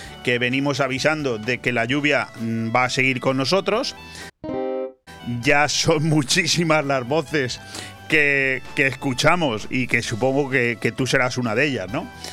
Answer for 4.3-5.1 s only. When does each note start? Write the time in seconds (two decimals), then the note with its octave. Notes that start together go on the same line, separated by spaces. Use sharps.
4.44 D#4
4.49 C4
4.54 G4